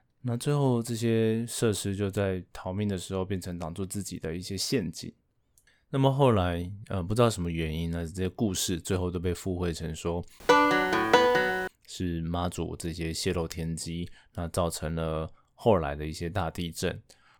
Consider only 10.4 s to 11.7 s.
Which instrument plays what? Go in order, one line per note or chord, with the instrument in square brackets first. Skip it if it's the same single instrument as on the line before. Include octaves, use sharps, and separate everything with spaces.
[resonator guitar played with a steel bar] D4 [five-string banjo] B4
[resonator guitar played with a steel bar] F#3
A2
[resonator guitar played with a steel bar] B3 [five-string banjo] B4
[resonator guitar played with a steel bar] F#3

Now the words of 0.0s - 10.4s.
那最后这些设施就在逃命的时候变成挡住自己的一些陷阱。那么后来，呃，不知道什么原因呢？这些故事最后都被附会成说